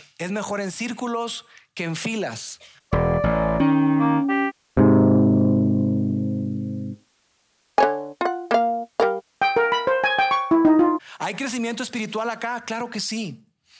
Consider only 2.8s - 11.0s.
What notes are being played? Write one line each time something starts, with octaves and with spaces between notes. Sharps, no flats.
E1 D5
A1
D#3 C#4
A#3
G4
G#2 C3
D3 C#5 G#5
F4 F#5
A#3 F5
G3 A#4 F5
G5
A#4
B5
C5
G#5
G5
C#6
E4
D#4
F4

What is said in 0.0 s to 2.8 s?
es mejor en círculos que en filas.